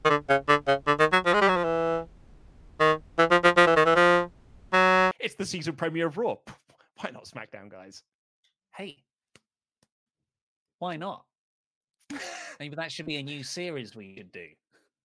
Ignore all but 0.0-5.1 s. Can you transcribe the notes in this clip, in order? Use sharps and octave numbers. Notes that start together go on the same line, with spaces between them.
D#3
D3
C#3
D3
C#3
D3
D#3
F#3
F3
G#3
G3
F#3
F3
E3
D#3
E3
F3
F3
F3
E3
D#3
E3
F3
F#3